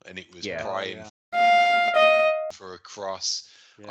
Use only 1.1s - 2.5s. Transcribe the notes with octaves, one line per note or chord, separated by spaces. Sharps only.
F5
D#5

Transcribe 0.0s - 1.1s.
and it was yeah. Prime oh, yeah.